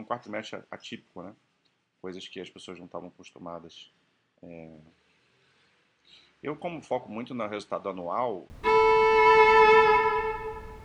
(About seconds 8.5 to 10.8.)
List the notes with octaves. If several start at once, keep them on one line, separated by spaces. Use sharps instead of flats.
A4 B5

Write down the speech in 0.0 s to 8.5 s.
quarto trimestre atípico, né? Coisas que as pessoas não estavam acostumadas. É... Eu, como foco muito no resultado anual,